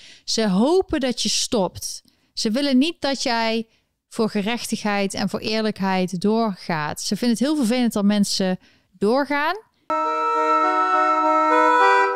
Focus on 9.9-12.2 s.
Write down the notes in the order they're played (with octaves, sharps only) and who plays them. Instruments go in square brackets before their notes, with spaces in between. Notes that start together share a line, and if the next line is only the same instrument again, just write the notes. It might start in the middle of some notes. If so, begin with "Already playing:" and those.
Already playing: [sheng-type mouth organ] D#4 [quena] E6
[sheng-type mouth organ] A#4
D#4
F#4
D#4
D#4
B4
G4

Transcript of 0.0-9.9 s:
ze hopen dat je stopt. Ze willen niet dat jij voor gerechtigheid en voor eerlijkheid doorgaat. Ze vinden het heel vervelend dat mensen doorgaan.